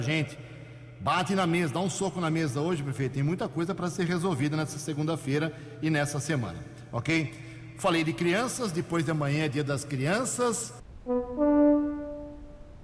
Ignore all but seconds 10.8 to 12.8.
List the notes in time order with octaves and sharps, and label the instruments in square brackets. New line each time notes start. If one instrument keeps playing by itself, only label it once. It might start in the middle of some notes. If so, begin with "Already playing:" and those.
[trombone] B3
D4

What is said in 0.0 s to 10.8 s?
gente? Bate na mesa, dá um soco na mesa hoje, prefeito. Tem muita coisa para ser resolvida nessa segunda-feira e nessa semana, ok? Falei de crianças, depois de amanhã é dia das crianças,